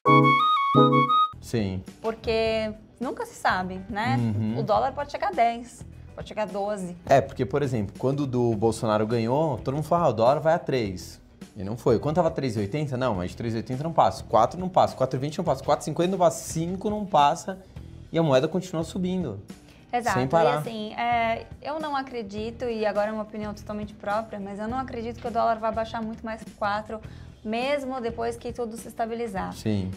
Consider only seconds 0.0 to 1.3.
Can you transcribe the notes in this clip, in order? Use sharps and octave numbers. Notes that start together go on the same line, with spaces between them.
C#3 B3 D#4 G#4 B4 C#6
C#6
D#6
C#6
C#3 B3 D#4 G#4 B4 D#6
C#6
D#6